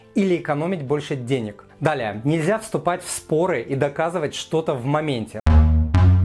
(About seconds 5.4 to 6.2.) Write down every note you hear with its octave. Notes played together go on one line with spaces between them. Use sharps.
D#2
F#2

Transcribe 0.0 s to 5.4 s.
или экономить больше денег. Далее, нельзя вступать в споры и доказывать что-то в моменте.